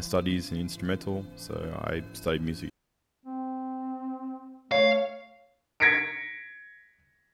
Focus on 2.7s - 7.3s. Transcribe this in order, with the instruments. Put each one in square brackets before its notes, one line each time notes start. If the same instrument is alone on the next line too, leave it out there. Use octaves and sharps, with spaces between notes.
[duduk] C4
[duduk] A3 [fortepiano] C#5 [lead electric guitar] F5
[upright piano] G#6 A#6 B6 C#7 D7